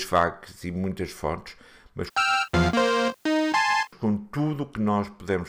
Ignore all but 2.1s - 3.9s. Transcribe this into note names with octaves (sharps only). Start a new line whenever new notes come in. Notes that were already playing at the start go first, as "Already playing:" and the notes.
G5 E6 F6
E2 F3 F5
A#3 C5
D#4
G#5 A5 C6